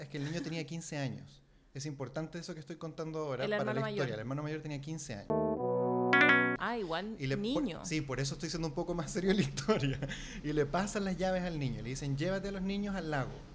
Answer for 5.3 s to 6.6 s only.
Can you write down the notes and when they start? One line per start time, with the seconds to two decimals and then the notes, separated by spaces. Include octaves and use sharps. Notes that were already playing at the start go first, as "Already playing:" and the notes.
Already playing: D#2 D#3 A3
5.57 B2 F#3 B3
6.13 C#4
6.21 D4
6.29 C#4